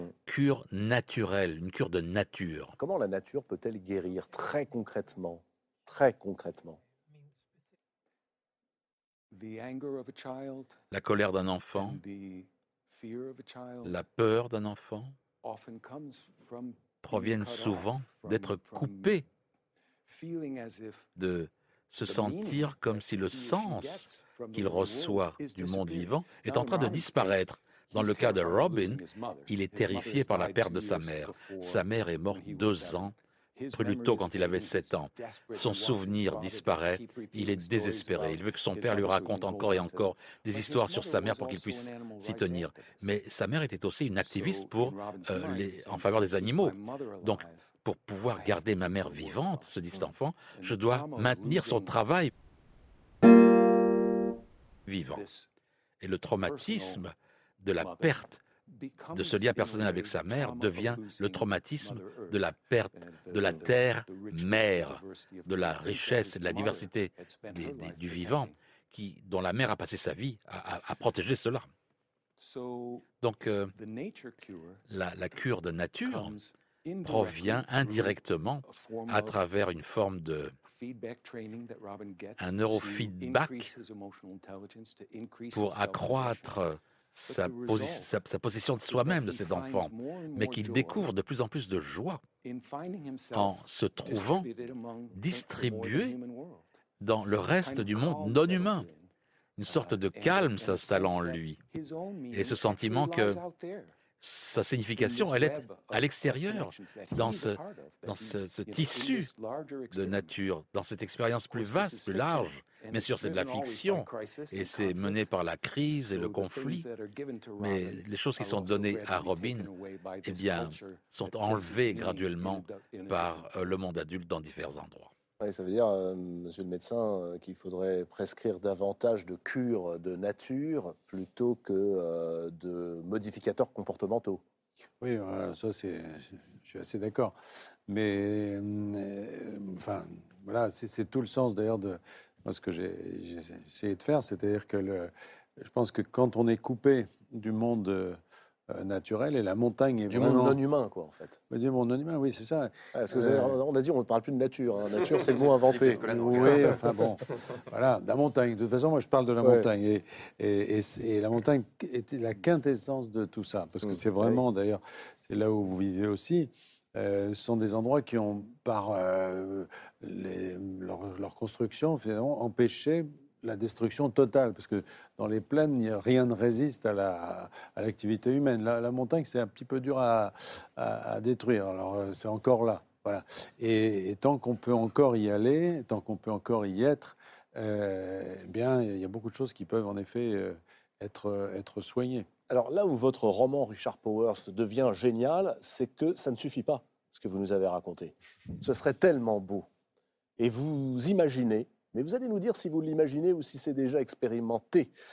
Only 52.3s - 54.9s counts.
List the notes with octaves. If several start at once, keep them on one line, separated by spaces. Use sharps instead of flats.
G3 A#3 F4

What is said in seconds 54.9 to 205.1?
vivant. Et le traumatisme de la perte de ce lien personnel avec sa mère devient le traumatisme de la perte de la terre mère, de la richesse et de la diversité du vivant, qui, dont la mère a passé sa vie à, protéger cela. Donc, euh, la, cure de nature provient indirectement à travers une forme de un neurofeedback pour accroître sa, possession de soi-même de cet enfant, mais qu'il découvre de plus en plus de joie en se trouvant distribué dans le reste du monde non humain. Une sorte de calme s'installe en lui. Et ce sentiment que sa signification, elle est à l'extérieur, dans ce, dans ce, tissu de nature, dans cette expérience plus vaste, plus large. Bien sûr, c'est de la fiction. et c'est mené par la crise et le conflit, mais les choses qui sont données à Robin, eh bien, sont enlevées graduellement par euh, le monde adulte dans divers endroits ça veut dire, euh, monsieur le médecin, euh, qu'il faudrait prescrire davantage de cures de nature plutôt que euh, de modificateurs comportementaux. Oui, ça, c'est, je suis assez d'accord. Mais, enfin, voilà, c'est, tout le sens d'ailleurs de ce que j'ai, essayé de faire. C'est-à-dire que je pense que quand on est coupé du monde euh, naturel et la montagne est du monde non humain quoi en fait. Du monde non humain, oui c'est ça. Euh, on a dit on ne parle plus de nature. Hein. Nature c'est le mot inventé. oui, enfin bon, voilà, la montagne. De toute façon, moi je parle de la montagne et, et, et, la montagne était la quintessence de tout ça parce que mm. c'est vraiment d'ailleurs c'est là où vous vivez aussi. Euh, ce sont des endroits qui ont, par les, leur, leur, construction, finalement, empêché la destruction totale, parce que dans les plaines, rien ne résiste à l'activité humaine. La, montagne, c'est un petit peu dur à, détruire. Alors, euh, c'est encore là. Voilà. Et, tant qu'on peut encore y aller, tant qu'on peut encore y être, euh, eh bien, il y a beaucoup de choses qui peuvent en effet euh, être, être soignées. Alors là où votre roman Richard Powers devient génial, c'est que ça ne suffit pas, ce que vous nous avez raconté. Ce serait tellement beau. Et vous imaginez mais vous allez nous dire si vous l'imaginez ou si c'est déjà expérimenté.